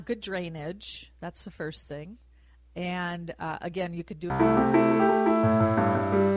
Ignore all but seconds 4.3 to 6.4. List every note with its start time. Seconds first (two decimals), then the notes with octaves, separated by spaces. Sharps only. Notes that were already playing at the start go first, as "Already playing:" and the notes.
Already playing: C2
4.40 A3 E4
4.57 C3 G4
4.74 A3 E4
4.91 A3
5.00 G4
5.09 A3
5.26 A3 E4
5.43 A2
5.60 A2
5.77 G2
5.95 G2
6.12 G3